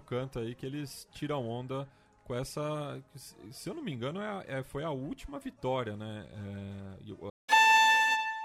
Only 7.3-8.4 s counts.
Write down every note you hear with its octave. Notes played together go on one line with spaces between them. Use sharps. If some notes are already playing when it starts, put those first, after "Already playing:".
A5